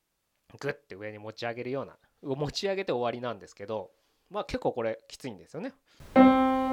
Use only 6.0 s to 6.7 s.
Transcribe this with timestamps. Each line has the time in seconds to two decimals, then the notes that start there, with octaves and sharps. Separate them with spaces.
6.16 C4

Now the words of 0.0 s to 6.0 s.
グッて上に持ち上げるような持ち上げて終わりなんですけどまあ結構これきついんですよね。